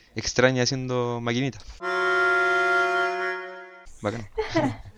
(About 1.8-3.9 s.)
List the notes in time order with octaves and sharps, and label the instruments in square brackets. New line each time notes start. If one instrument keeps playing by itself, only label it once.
[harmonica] F#3 F4